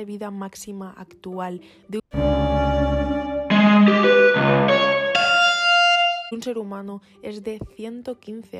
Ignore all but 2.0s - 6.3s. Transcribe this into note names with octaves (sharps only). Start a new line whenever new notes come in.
C#2 D3 C#4 D5
G#3
G4
B4
C#2
C#5
F5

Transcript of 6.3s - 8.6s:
un ser humano es de 115